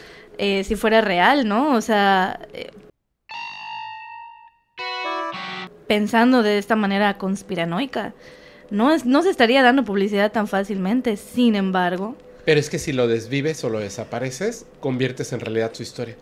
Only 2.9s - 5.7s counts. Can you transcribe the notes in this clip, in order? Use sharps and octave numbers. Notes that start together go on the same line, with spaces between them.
A5 A#5
F#4 B4 B5
E4 D5
F#3 G4 C#6